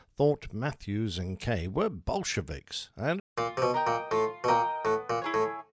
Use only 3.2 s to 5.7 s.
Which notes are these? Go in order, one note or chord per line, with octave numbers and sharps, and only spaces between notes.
A#2 F4
C3
B2
A#4 D#5 G5
A#2
A2 F4
B2
A#2 A#4 D#5 G5
A2 B3
A#2
E4 G#4 C#5
A2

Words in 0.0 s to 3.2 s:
thought Matthews and Kay were Bolsheviks and